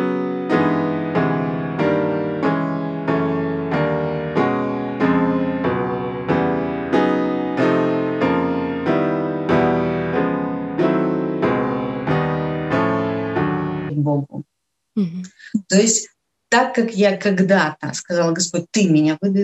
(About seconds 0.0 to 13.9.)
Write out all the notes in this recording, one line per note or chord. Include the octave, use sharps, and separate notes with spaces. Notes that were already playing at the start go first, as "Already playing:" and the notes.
Already playing: C#3 F#3 B3
G2 E3 G#3 B3 D#4
D2 C3 E3 G#3
G2 D#3 G3 A#3 D4
C#3 E3 G#3 C#4
F#2 C#3 E3 A3 C#4
D#2 D3 G3 A#3 D4
B2 G#3 C#4 F#4
F2 C#3 F3 G#3 C4
C#2 B2 F#3
E2 C#3 E3 G3 B3
C#3 F#3 B3 D#4 G#4
C3 F3 A3 C4 D#4
F2 C#3 F3 A#3
D#3 G3 B3 E4
E2 B2 G3 B3 E4
C#3 F3 G#3 B3
D#3 F#3 A3 C4 E4
C#2 B2 G#3 C4
D#2 D#3 G3 B3 D#4
A2 F3 A3 C#4
D#2 D3 F#3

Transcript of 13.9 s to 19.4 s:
к Богу. Mm-hmm. То есть так как я когда-то сказала, Господь, ты меня выдай